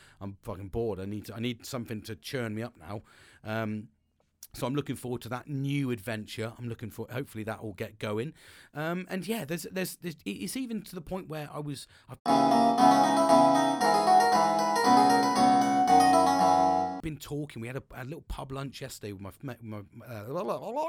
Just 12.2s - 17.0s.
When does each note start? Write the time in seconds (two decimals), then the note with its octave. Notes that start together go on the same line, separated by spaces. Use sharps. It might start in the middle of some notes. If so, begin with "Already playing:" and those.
12.26 D#2 C#3 E3
12.51 A#3
12.78 C#2 C#3 E3 B3
12.91 C#4
13.04 D#4
13.17 E4
13.29 E2 C#3 E3 E4
13.55 D#4
13.81 G#2 E3 A#4
13.94 G#4
14.07 F#4
14.20 A#4
14.32 G#2 E3 B4
14.59 B4
14.76 A#4
14.84 C#2 B2 B4
14.97 G#4
15.10 A#4
15.23 B4
15.36 C#2 B2 C#5
15.62 F#5
15.88 F#2 D#3 F#5
16.00 D#5
16.13 E4
16.27 C#4
16.39 F#2 E3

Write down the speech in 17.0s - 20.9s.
been talking. We had a, a little pub lunch yesterday with my, my uh,